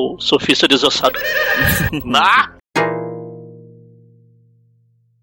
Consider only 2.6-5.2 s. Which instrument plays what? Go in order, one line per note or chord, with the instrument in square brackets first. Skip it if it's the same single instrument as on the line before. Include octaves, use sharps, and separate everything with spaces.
[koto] A#2 E3 A#3 D#4 F4 G#4